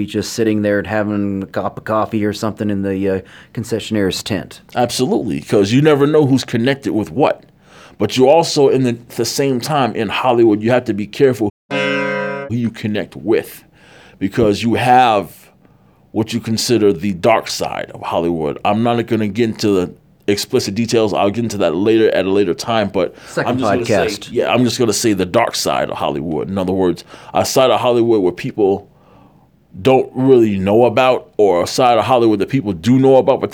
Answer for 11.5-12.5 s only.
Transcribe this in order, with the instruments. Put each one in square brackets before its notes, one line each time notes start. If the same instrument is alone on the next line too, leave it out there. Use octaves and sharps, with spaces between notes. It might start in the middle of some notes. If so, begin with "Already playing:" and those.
[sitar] C#3 [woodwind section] G3 C5